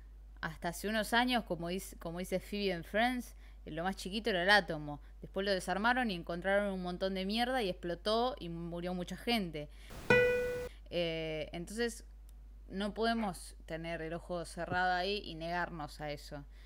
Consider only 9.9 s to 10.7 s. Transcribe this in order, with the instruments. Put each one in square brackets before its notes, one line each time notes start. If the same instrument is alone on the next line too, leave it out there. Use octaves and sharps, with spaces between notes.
[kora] B4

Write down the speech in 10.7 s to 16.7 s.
Eh, entonces, no podemos tener el ojo cerrado ahí y negarnos a eso.